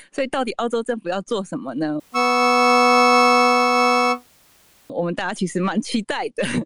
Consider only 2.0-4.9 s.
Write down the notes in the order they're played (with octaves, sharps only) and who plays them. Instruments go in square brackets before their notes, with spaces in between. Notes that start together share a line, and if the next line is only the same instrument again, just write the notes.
[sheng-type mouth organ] B3 C#6 E6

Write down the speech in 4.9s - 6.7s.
我们大家其实蛮期待的。